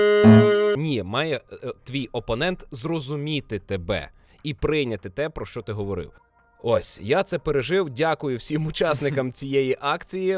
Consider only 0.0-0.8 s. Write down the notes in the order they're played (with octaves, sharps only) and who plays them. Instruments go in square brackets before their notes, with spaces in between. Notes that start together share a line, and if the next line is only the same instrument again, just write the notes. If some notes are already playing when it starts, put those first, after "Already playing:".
Already playing: [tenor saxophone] G#3
[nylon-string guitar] A2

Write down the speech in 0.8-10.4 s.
Ні, має е, твій опонент зрозуміти тебе і прийняти те, про що ти говорив. Ось я це пережив. Дякую всім учасникам цієї акції.